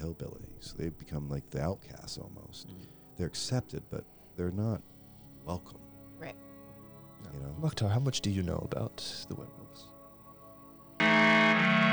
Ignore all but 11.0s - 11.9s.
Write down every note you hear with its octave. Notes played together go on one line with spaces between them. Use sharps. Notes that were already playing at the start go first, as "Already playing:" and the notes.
Already playing: E3 A3 D#4 G#4
D#3 F#3 A3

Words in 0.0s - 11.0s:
hillbillies. They've become like the outcasts almost. They're accepted, but they're not welcome. Right. You know. Mukhtar, how much do you know about the werewolves?